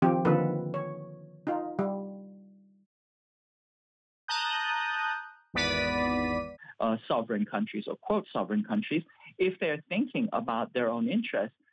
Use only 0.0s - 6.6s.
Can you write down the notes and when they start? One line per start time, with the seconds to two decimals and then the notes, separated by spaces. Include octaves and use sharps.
0.02 D#3 F3 C4 G4
0.25 D3 D#3 F3 A#3 A4 B4
0.74 C#5
1.47 D#4 F4
1.79 G3
4.28 A5 A#5 D#6 F#6 G6
5.54 G#1 E2 B3 D5 B6 D#7